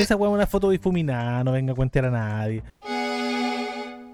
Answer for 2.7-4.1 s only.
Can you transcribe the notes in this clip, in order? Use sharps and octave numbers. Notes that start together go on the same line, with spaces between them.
B3 G#4 D5 F#5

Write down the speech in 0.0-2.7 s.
Esa weá es una foto difuminada, no venga a cuentear a nadie.